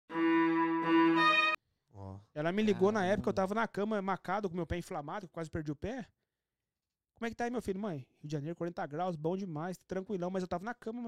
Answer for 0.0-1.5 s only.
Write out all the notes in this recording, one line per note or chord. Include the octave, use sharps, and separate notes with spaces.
E3
E3
D#5